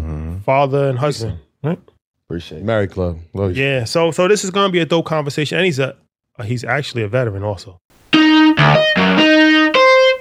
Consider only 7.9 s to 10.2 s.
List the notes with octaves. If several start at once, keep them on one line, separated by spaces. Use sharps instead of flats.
D#4
D2
D#5
F#2
D#4
C5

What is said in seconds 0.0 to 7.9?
Mhm. father and husband. Right? Appreciate it. Married Club. Love you. Yeah. So so this is gonna be a dope conversation, and he's a uh, he's actually a veteran also.